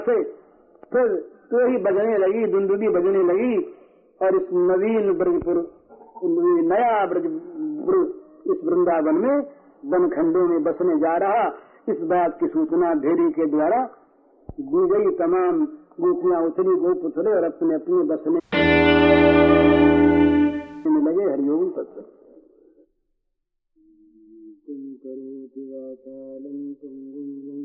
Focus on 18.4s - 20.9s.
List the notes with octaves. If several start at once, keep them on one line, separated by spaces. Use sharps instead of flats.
E2 D4